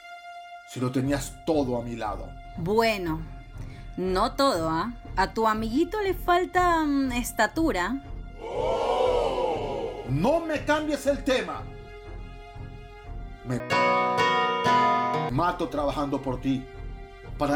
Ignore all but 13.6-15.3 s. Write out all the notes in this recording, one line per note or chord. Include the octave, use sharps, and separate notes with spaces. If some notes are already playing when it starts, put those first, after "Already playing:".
Already playing: B2 D#4
F#3 B3 F#4 C#5
B3 F#4 A#4
B2 G#3 B3 F4 B4
D#3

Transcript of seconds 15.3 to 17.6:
mato trabajando por ti. Para